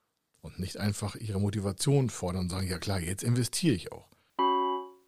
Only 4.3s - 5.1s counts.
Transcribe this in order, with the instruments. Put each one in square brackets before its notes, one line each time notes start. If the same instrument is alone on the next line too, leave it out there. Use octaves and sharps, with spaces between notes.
[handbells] C#4 F#4 B5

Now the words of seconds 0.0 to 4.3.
Und nicht einfach Ihre Motivation fordern und sagen, ja klar, jetzt investiere ich auch.